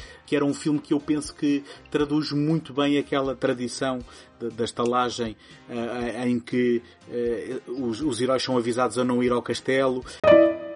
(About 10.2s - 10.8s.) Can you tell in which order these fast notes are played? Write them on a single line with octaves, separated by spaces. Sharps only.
D#5 D5 E4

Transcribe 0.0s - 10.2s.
que era um filme que eu penso que traduz muito bem aquela tradição da estalagem uh, em que uh, os, heróis são avisados a não ir ao castelo